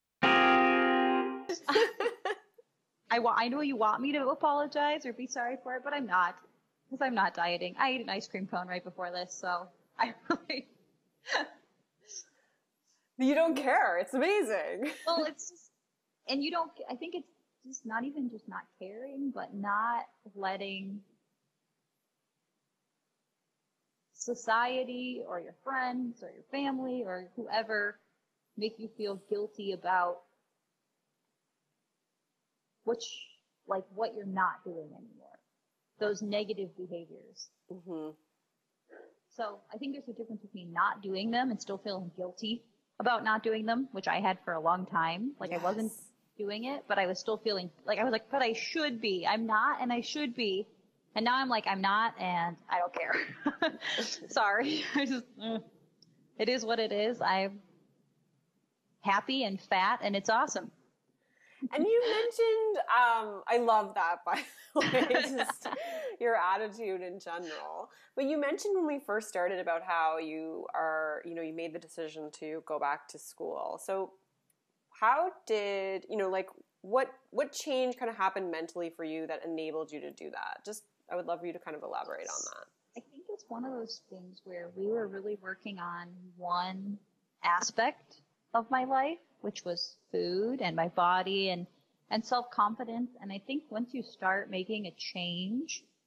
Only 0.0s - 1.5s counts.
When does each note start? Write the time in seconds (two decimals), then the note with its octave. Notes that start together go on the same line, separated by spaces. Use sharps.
0.23 C4 F4 G4 G#4 A#4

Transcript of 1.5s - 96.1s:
I, I want. I know you want me to apologize or be sorry for it, but I'm not because I'm not dieting. I ate an ice cream cone right before this, so I really. you don't care. It's amazing. well, it's just, and you don't. I think it's just not even just not caring, but not letting society or your friends or your family or whoever make you feel guilty about which like what you're not doing anymore. Those negative behaviors. Hmm so i think there's a difference between not doing them and still feeling guilty about not doing them which i had for a long time. Like i wasn't doing it but i was still feeling like i was like but i should be. I'm not and i should be. And now i'm like i'm not and i don't care. Sorry. I just uh, it is what it is. I'm happy and fat and it's awesome And you mentioned, um, I love that by the way, just your attitude in general. But you mentioned when we first started about how you are, you know, you made the decision to go back to school. So how did, you know, like what what change kind of happened mentally for you that enabled you to do that? Just I would love for you to kind of elaborate on that. I think it's one of those things where we were really working on one aspect of my life, which was food and my body and, and self-confidence. And I think once you start making a change